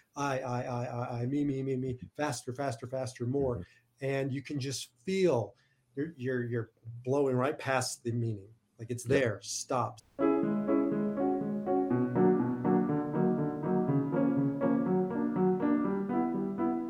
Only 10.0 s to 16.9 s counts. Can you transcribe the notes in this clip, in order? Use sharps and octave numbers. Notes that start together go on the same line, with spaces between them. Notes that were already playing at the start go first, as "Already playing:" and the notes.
C#4 E4 G#4
G#3
C#4 E4 G#4
G#3
C#4 F#4
G#3
C#4 F#4
B2
F#3 A#3 D4 F#4
B2
F#3 A#3 D4 F#4
D3
F#3 A#3 D#4
D3
F#3 A#3 D#4
C#3
F3 A#3 C#4
C#3
F3 A#3 C#4
F#3
A#3 D4
F#3
A#3 D4
G3
B3 E4
G3
B3 E4